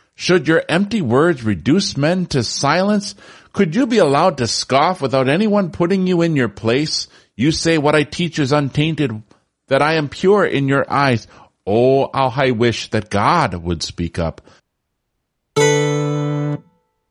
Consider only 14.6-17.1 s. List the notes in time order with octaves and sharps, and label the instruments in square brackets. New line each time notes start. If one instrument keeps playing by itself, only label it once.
[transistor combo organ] D3 [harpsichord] A4 B4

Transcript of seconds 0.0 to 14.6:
Should your empty words reduce men to silence? Could you be allowed to scoff without anyone putting you in your place? You say what I teach is untainted, that I am pure in your eyes. Oh, how I wish that God would speak up,